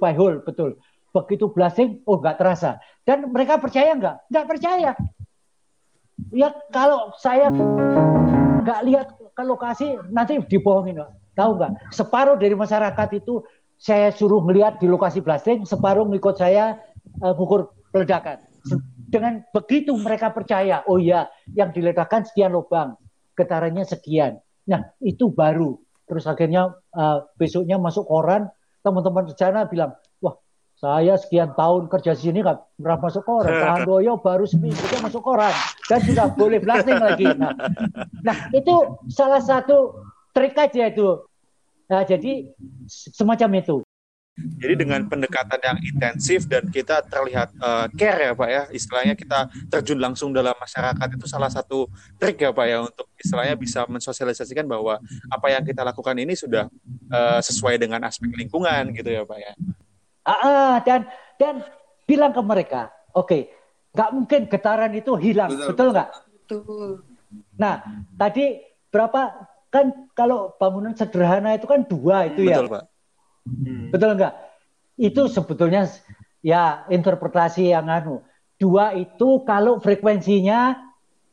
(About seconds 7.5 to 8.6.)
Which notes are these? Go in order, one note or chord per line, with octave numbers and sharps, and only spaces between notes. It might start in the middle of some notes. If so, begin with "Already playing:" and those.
Already playing: C#3
G#3
C#4
D#3
E2
C#3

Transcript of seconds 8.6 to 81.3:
nggak lihat ke lokasi nanti dibohongin tahu nggak? Separuh dari masyarakat itu saya suruh melihat di lokasi blasting, separuh ngikut saya uh, ngukur peledakan. Dengan begitu mereka percaya, oh ya, yang diledakkan sekian lubang, getarannya sekian. Nah, itu baru. Terus akhirnya uh, besoknya masuk koran, teman-teman rencana bilang, wah, Saya sekian tahun kerja di sini nggak pernah masuk koran. Handoyo baru seminggu dia masuk koran dan sudah boleh blasting lagi. Nah, nah itu salah satu trik aja itu. Nah, jadi semacam itu. Jadi dengan pendekatan yang intensif dan kita terlihat uh, care ya Pak ya, istilahnya kita terjun langsung dalam masyarakat itu salah satu trik ya Pak ya untuk istilahnya bisa mensosialisasikan bahwa apa yang kita lakukan ini sudah uh, sesuai dengan aspek lingkungan gitu ya Pak ya. Ah, ah, dan dan bilang ke mereka, oke, okay, nggak mungkin getaran itu hilang, betul nggak? Betul. Nah, tadi berapa kan kalau bangunan sederhana itu kan dua itu ya. Betul Pak. Hmm. Betul nggak? Itu sebetulnya ya interpretasi yang anu. Dua itu kalau frekuensinya